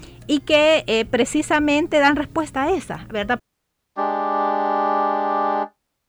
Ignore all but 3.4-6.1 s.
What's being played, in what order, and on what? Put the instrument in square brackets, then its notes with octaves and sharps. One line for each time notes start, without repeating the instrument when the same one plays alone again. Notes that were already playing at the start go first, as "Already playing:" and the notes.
[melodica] G#3 D4 G4